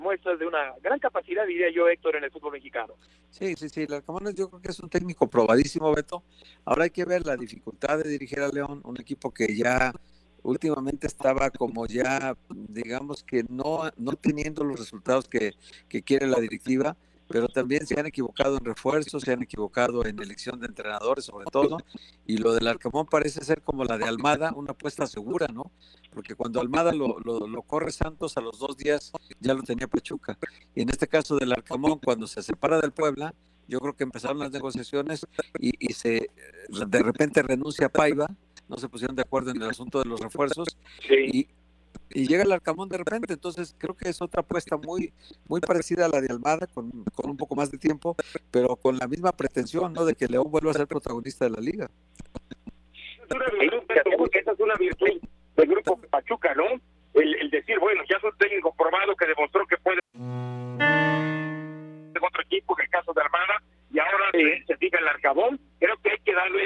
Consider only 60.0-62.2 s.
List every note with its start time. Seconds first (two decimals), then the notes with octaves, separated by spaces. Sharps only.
60.17 B2
60.80 D#3 D4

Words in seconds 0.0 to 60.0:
muestras de una gran capacidad, diría yo, Héctor, en el fútbol mexicano. Sí, sí, sí, Larcamón yo creo que es un técnico probadísimo, Beto. Ahora hay que ver la dificultad de dirigir a León, un equipo que ya últimamente estaba como ya, digamos que no, no teniendo los resultados que, que quiere la directiva pero también se han equivocado en refuerzos, se han equivocado en elección de entrenadores sobre todo, y lo del Arcamón parece ser como la de Almada, una apuesta segura, ¿no? Porque cuando Almada lo, lo, corre Santos, a los dos días ya lo tenía Pachuca. Y en este caso del Arcamón, cuando se separa del Puebla, yo creo que empezaron las negociaciones y, y se de repente renuncia a Paiva, no se pusieron de acuerdo en el asunto de los refuerzos, y y llega el Arcamón de repente, entonces creo que es otra apuesta muy muy parecida a la de Almada, con, con un poco más de tiempo, pero con la misma pretensión, ¿no? De que León vuelva a ser protagonista de la liga. Esa es una virtud del grupo Pachuca, ¿no? El, el, decir, bueno, ya es un técnico probado que demostró que puede